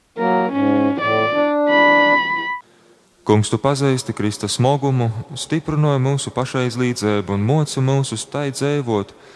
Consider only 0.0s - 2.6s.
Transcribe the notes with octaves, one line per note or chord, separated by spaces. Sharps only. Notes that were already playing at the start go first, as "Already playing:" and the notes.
F#3 A#3 A#4
G#2 C#4
A2 D5
D4
B5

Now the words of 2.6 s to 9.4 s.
Kungs, tu pazīsti Krista smagumu, stiprināja mūsu pašaizlīdzību un moca mūsu tai dzīvot,